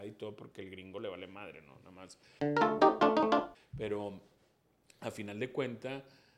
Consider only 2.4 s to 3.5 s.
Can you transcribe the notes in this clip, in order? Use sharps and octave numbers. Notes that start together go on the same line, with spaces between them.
D3
A#4
A3 F4 A4
A3 D#4 G4
A3 D4 F4
D#4
A3
D4 F4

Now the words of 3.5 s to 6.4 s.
Pero a final de cuenta,